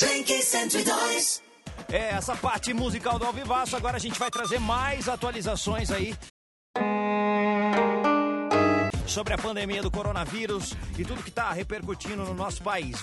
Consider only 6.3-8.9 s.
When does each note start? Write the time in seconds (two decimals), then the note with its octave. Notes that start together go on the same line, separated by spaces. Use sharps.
6.76 G#3 B3
7.73 G3 A#3
8.04 D4
8.51 G2 D#3 G#4 E5